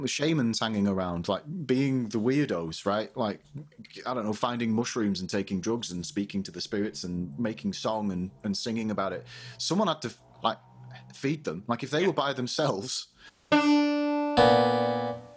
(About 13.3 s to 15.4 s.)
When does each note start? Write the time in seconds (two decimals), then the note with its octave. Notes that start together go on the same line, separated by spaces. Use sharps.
13.52 D4
14.37 A#2 B3